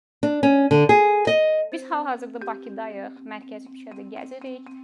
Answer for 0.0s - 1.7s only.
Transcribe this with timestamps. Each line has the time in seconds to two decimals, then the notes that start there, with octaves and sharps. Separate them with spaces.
0.23 D4
0.43 C#4
0.71 D3
0.89 G#4
1.27 D#5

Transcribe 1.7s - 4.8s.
Biz hal-hazırda Bakıdayıq, mərkəzi küçədə gəzirik,